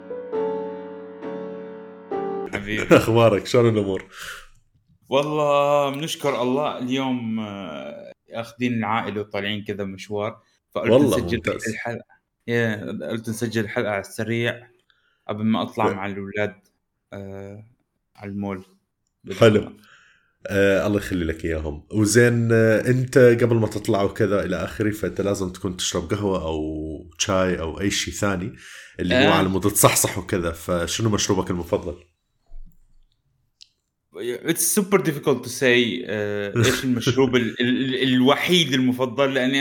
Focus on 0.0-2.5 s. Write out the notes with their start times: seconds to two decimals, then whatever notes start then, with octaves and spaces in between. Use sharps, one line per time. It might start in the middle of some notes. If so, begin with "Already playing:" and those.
Already playing: G2 F#3 A3 C#4
0.10 B4
0.32 G2 D3 F#3 A3 C#4 A4
1.22 G2 D3 F#3 A3 C#4
2.11 G2 D3 F#3 A3 C#4 G4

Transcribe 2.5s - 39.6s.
حبيبي. أخبارك؟ شلون الأمور؟ والله بنشكر الله اليوم آه، أخذين العائلة وطالعين كذا مشوار فقلت والله نسجل. الحلقة. يا قلت نسجل الحلقة على السريع. قبل ما أطلع مع الأولاد آه على المول حلو. آه الله يخلي لك إياهم وزين آه أنت قبل ما تطلع وكذا إلى آخره فأنت لازم تكون تشرب قهوة أو شاي أو أي شيء ثاني اللي هو آه. على مود تصحصح وكذا فشنو مشروبك المفضل؟ it's super difficult to say إيش المشروب ال- ال- الوحيد المفضل لأني